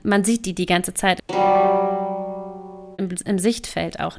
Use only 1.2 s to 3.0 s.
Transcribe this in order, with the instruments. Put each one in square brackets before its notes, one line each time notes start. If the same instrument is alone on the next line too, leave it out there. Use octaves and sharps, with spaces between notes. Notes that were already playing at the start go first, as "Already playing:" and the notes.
[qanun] F#3 G3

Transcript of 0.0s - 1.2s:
man sieht die die ganze Zeit